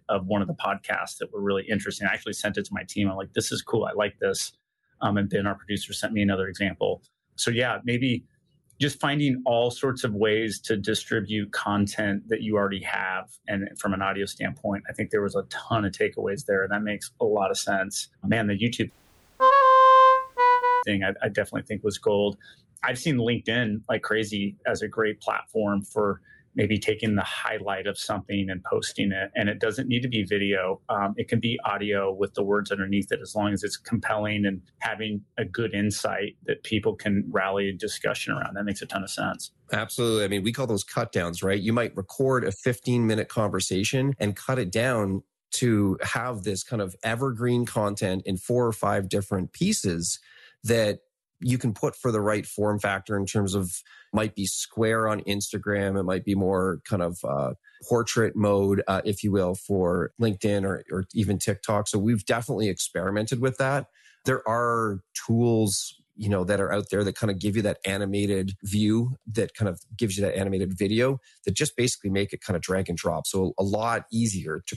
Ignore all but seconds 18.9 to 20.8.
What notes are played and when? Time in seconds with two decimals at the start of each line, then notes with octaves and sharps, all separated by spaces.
19.41 C5
19.51 C#5
19.62 C5
20.39 B4
20.63 B4